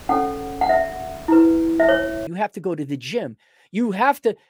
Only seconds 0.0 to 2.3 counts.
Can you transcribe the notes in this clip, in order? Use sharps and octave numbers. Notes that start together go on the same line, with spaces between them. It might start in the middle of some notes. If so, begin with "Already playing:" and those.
C#4 A4 C#5 F#5
F#5
E5
E4 B4
E5
C#5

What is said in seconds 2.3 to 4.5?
You have to go to the gym. You have to.